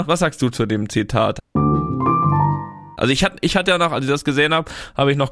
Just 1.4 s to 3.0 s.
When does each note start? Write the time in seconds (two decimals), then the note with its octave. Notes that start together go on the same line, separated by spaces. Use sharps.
1.55 D2 D6
1.72 E3
1.89 C3
2.00 C6
2.06 E3 D6
2.23 G1 C6
2.32 A5
2.40 A#5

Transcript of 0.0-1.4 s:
Was sagst du zu dem Zitat?